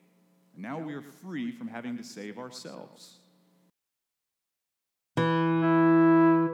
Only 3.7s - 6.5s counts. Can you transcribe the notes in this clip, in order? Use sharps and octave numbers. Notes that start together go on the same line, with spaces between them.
E3
E4